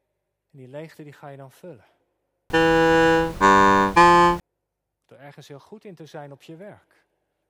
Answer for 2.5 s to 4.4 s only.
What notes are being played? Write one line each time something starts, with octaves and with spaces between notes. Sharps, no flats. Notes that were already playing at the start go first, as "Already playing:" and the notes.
E3
G2
F3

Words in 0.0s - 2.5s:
En die leegte die ga je dan vullen.